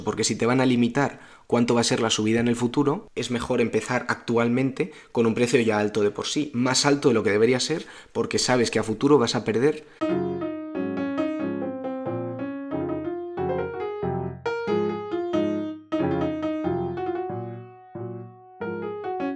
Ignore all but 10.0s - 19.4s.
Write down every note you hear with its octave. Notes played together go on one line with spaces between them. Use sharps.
D#4
F#2 C#3 F#3 F4
D#4
G#2 F#3 C#4
C#4
D#4
G#2 F3 C#4
C4
C4
A#2 F3 C4
C#4
F2 C#3 F3 D#4
F4
D#4
F4
F2 C#3 F#3 F#4
C5
A#4
F#4
G#4
F2 C3 F#3
A#4
G#2 F3 G#4
G#4
F4
G#2 F3 D#4
D#4
F2 C#3 F3 C#4
F4
D#4
D#4
F2 C3 F#3 F4
F#4
F4
F#4
A#2 F#3
A#2
F#3
G#2 F3 A#4
G#4
F#4
C#4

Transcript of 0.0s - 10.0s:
porque si te van a limitar cuánto va a ser la subida en el futuro, es mejor empezar actualmente con un precio ya alto de por sí, más alto de lo que debería ser, porque sabes que a futuro vas a perder,